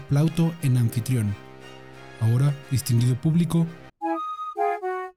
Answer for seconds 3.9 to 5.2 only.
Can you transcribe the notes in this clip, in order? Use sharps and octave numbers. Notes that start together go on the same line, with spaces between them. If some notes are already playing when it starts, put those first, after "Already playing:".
E4 G#5
D#6
F4 G#4 G5
F#4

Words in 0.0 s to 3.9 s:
Plauto en anfitrión. Ahora, distinguido público,